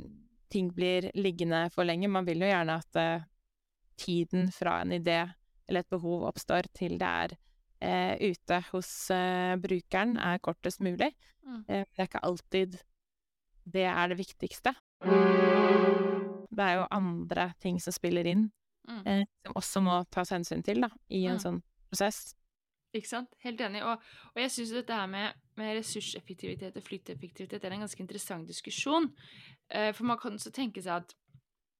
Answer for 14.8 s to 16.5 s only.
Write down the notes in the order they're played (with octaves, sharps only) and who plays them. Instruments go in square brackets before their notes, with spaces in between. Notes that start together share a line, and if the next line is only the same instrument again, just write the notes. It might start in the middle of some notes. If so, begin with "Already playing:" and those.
[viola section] F#3 G#3 G4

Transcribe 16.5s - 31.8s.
Det er jo andre ting som spiller inn, Mm. eh, som også må tas hensyn til da, i en Mm. sånn prosess. Ikke sant? Helt enig. Og, og jeg syns dette her med, med ressurseffektivitet og flyteffektivitet er en ganske interessant diskusjon. Eh, for man kan også tenke seg at